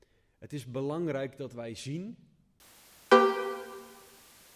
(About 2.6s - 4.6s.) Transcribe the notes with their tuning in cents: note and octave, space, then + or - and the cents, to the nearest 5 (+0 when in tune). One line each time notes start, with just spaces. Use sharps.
A#3 +0 G4 +0 B4 +35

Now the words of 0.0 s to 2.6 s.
Het is belangrijk dat wij zien